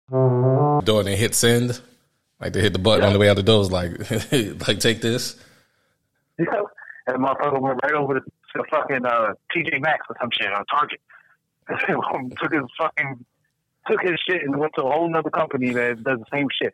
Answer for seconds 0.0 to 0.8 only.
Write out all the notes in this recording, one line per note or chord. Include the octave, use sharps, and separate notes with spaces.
C3
B2
C3
D3